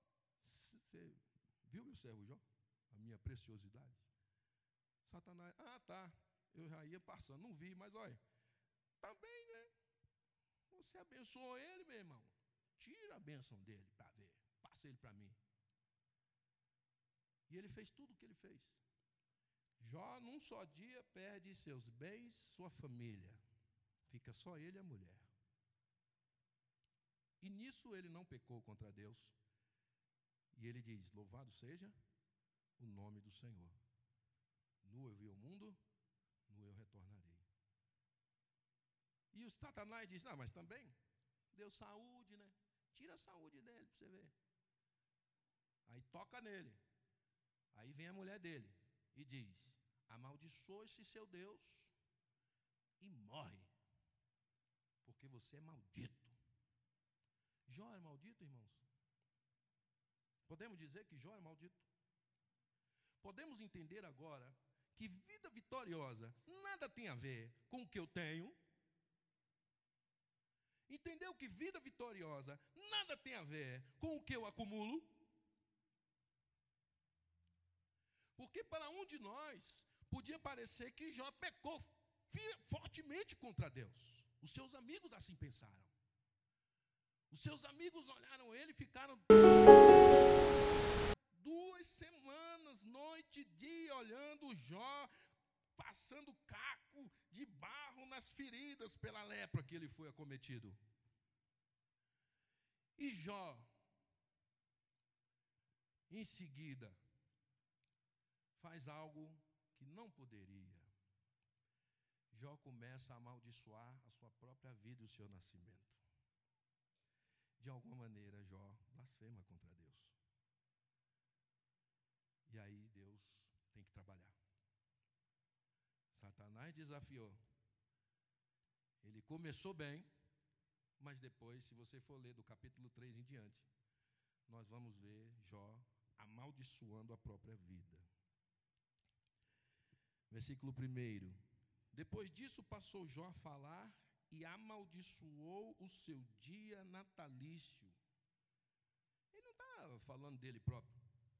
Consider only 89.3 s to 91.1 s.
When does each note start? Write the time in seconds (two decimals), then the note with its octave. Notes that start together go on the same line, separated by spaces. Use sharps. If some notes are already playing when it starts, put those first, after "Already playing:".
Already playing: G#3 A4
89.44 F#4
89.67 C#4 G#4
89.88 F#4
90.11 C#4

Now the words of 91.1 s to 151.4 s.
duas semanas, noite e dia, olhando Jó, passando caco de barro nas feridas pela lepra que ele foi acometido. E Jó, em seguida, faz algo que não poderia. Jó começa a amaldiçoar a sua própria vida e o seu nascimento. De alguma maneira, Jó blasfema contra Deus. E aí Deus tem que trabalhar. Satanás desafiou. Ele começou bem, mas depois, se você for ler do capítulo 3 em diante, nós vamos ver Jó amaldiçoando a própria vida. Versículo 1. Depois disso passou Jó a falar e amaldiçoou o seu dia natalício. Ele não está falando dele próprio.